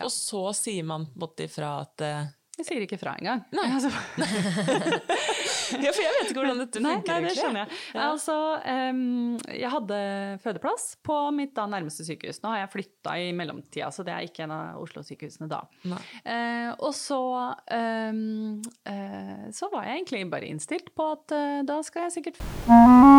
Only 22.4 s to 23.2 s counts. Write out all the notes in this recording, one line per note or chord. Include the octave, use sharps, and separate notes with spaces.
A#3
B3
C#4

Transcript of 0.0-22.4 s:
og så sier man på en måte ifra at eh, Jeg sier ikke fra engang. Nei. Altså, Ja, for jeg vet ikke hvordan dette funker, nei, det skjønner jeg. Altså, um, jeg hadde fødeplass på mitt da nærmeste sykehus. Nå har jeg flytta i mellomtida, så det er ikke en av Oslo-sykehusene da. Nei. Eh, og så, um, uh, så var jeg egentlig bare innstilt på at uh, da skal jeg sikkert